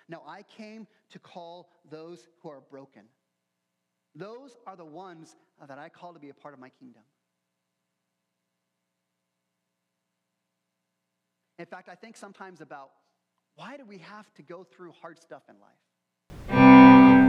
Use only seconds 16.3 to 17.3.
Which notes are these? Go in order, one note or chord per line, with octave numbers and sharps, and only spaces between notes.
C3 G3 B3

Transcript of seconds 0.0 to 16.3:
No, I came to call those who are broken. Those are the ones that I call to be a part of my kingdom. In fact, I think sometimes about why do we have to go through hard stuff in life?